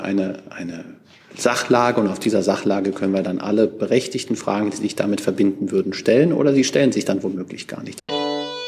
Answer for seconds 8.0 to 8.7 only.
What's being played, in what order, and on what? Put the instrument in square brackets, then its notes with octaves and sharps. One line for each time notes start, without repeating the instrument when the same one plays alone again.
[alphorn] D3 [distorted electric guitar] B4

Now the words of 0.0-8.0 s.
eine, eine Sachlage und auf dieser Sachlage können wir dann alle berechtigten Fragen, die sich damit verbinden würden, stellen oder sie stellen sich dann womöglich gar nicht.